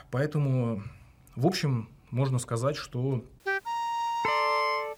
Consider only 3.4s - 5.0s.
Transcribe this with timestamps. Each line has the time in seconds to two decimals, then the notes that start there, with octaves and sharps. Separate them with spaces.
3.46 G4
3.65 A#5
4.25 A4 D5 C6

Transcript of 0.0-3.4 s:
Поэтому в общем можно сказать, что